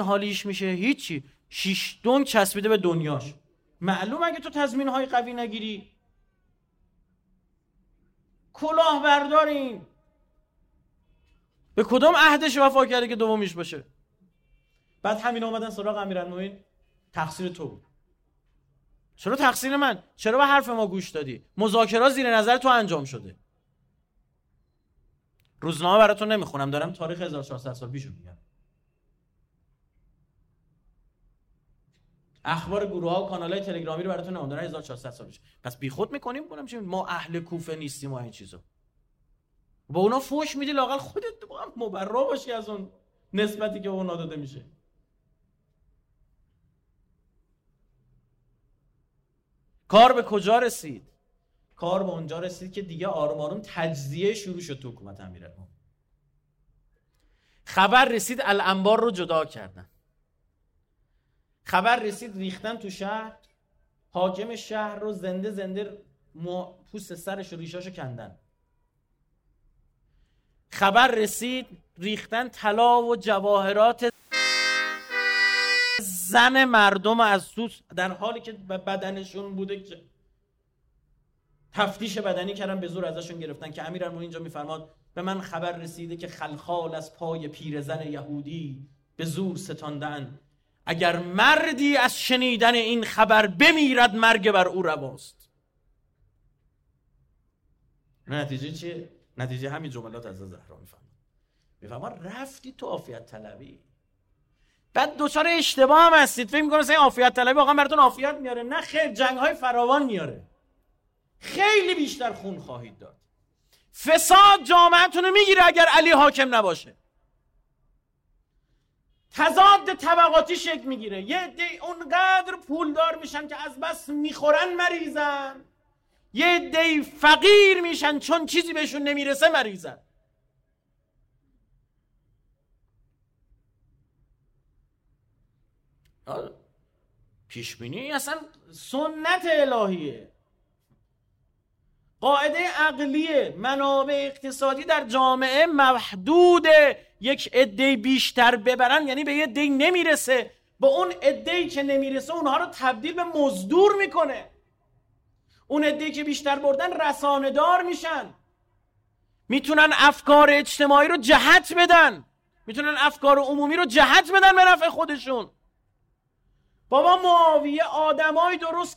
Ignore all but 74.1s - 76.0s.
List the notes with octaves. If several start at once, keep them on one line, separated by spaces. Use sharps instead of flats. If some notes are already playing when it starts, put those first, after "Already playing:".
A3 C4 D#4 G4 C5
B3 D#4 G4 B4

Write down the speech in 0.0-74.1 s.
حالیش میشه هیچی. شیش دون چسبیده به دنیاش. معلوم اگه تو تضمین های قوی نگیری. کلاه بردارین به کدوم عهدش وفا کرده که دومیش باشه؟ بعد همین اومدن سراغ امیرالمومنین تقصیر تو بود. چرا تقصیر من؟ چرا به حرف ما گوش دادی؟ مذاکرات زیر نظر تو انجام شده. روزنامه براتون نمی‌خونم دارم تاریخ 1400 سال پیشو میگم. اخبار گروه ها و کانال های تلگرامی رو براتون نمی‌دونم 1400 سال پیش. پس بیخود می‌کنیم کنم ما اهل کوفه نیستیم و این چیزو با اونا فوش میدی لاقل خودت با هم مبرا باشی از اون نسبتی که اونا داده میشه. کار به کجا رسید؟ کار به اونجا رسید که دیگه آروم آروم تجزیه شروع شد تو حکومت امیرالمومنین خبر رسید الانبار رو جدا کردن. خبر رسید ریختن تو شهر حاکم شهر رو زنده زنده پوست سرش و ریشاشو کندن. خبر رسید ریختن طلا و جواهرات